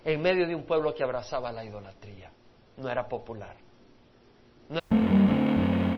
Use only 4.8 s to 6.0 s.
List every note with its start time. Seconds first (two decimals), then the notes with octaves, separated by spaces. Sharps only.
4.91 A3 C4
5.01 F#2
5.10 G3 A#3
5.28 D3 A3 C4
5.56 F#2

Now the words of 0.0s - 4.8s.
en medio de un pueblo que abrazaba la idolatría. No era popular. No